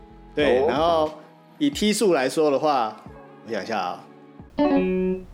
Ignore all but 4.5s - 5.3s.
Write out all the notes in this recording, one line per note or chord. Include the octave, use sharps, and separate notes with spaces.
D4
F#4
C#4
F#3